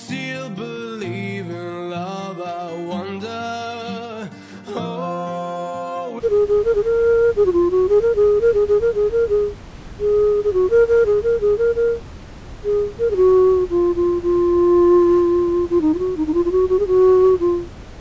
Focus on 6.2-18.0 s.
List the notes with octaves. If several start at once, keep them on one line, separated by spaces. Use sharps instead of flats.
A#4
G#4
G#4
A#4
G#4
A#4
G#4
F#4
F4
F#4
G#4
A#4
G#4
A#4
G#4
G#4
A#4
G#4
A#4
G#4
G#4
G#4
F#4
A#4
A#4
G#4
A#4
G#4
A#4
A#4
G#4
A#4
G#4
F#4
F4
F4
F4
F4
D#4
F4
F#4
D#4
D#4
F4
F4
F#4
F#4
G#4
F#4
F4